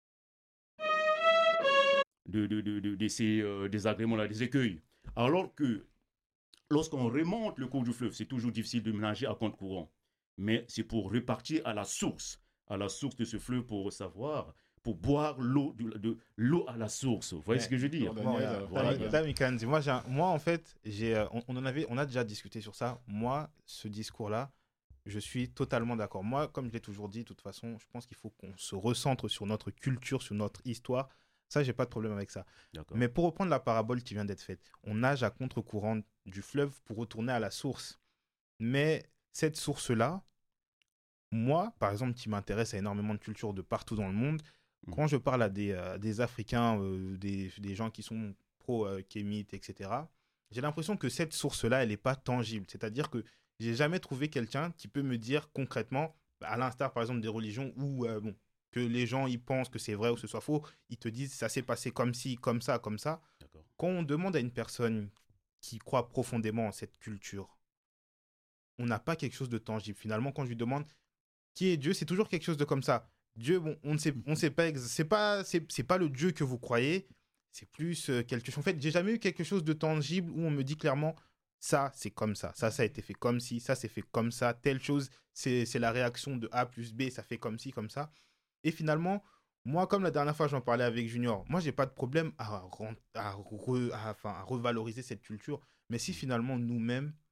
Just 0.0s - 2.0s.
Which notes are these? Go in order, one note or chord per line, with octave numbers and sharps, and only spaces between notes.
D#5
E5
C#5